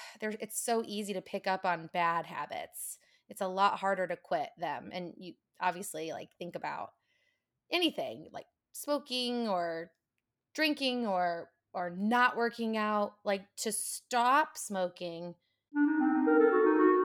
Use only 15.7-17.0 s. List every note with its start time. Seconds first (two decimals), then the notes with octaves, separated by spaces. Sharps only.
15.74 D4
15.87 D#4
16.00 C4
16.13 D#4
16.27 A#4
16.39 A4
16.51 F#4
16.65 D#4
16.78 F#4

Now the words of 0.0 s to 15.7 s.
there it's so easy to pick up on bad habits. It's a lot harder to quit them. And you obviously like think about anything like smoking or drinking or or not working out, like to stop smoking